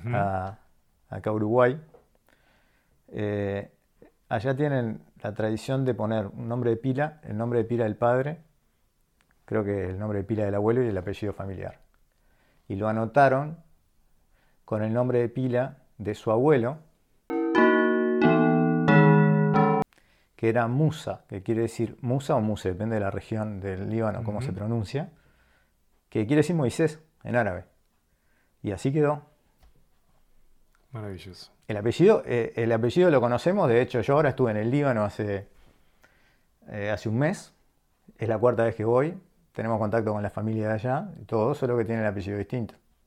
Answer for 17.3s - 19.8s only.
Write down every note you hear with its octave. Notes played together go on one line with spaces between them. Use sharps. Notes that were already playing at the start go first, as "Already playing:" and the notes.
Already playing: C#4 E4 A#4
A#3 D#4 F#4
E3 B3 D#4
D#3 G#3 D#4 G#4
E3 G#3 C#4